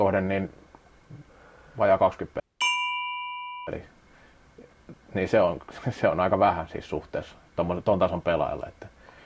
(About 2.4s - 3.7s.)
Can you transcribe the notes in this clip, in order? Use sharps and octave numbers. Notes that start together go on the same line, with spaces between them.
B5 D7 F7 F#7